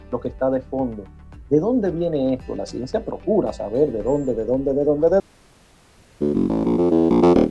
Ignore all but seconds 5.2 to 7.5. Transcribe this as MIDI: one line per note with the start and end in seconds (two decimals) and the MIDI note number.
6.21 6.34 38
6.34 6.44 30
6.49 6.61 33
6.65 6.73 34
6.78 6.86 41
6.91 7.07 40
7.10 7.21 34
7.22 7.34 41
7.35 7.44 27